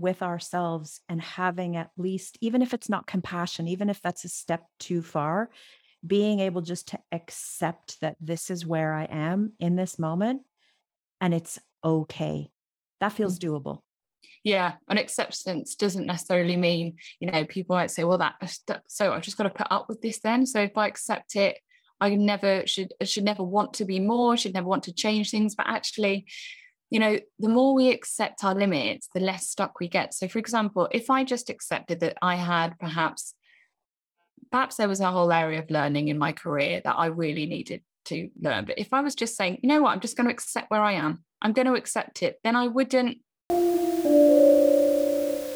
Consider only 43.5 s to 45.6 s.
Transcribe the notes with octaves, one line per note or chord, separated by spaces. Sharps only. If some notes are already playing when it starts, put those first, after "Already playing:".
Already playing: F4 F5
E4 E5
D4 D5
C5
C#5
C5